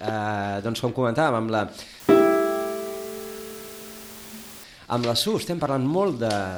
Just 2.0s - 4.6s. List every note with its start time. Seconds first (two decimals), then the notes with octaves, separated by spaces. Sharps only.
2.09 A3 E4 G4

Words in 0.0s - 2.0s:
Uh, doncs, com comentàvem, amb la,